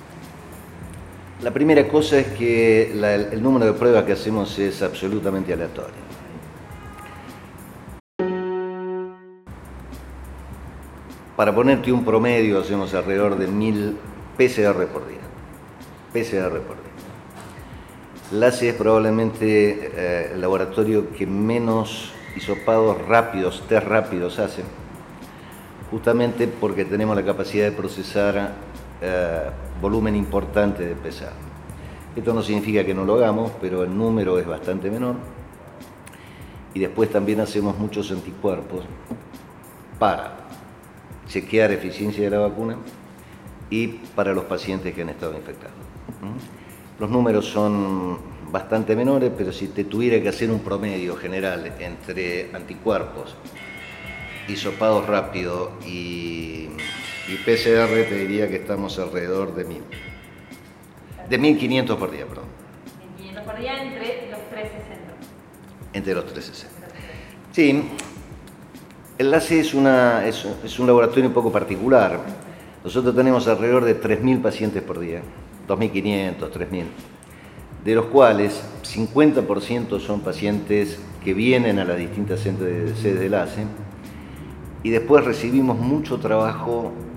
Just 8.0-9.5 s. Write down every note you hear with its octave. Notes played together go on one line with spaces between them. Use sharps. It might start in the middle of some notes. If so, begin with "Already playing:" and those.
F#3